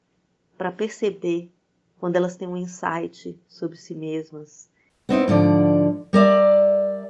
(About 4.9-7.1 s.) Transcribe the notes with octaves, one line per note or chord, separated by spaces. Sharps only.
B3 C4 D#4 E4
G#2 D3 F3 D5
G3 A#4 D5 E5